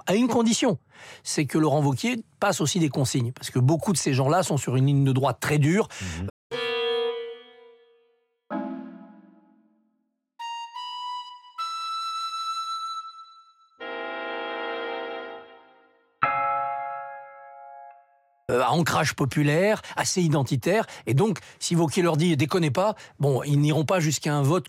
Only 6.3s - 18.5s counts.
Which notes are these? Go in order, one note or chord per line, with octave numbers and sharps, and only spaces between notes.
A#3 B3
F#3 G#3 A3 C4 D#4 E4
A#5
B5
E6
D#2 G#2 C4 E4 A#4
C#5 F5 G#5 E6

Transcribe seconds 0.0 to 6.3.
À une condition, c'est que Laurent Vauquier passe aussi des consignes. Parce que beaucoup de ces gens-là sont sur une ligne de droite très dure, mhm.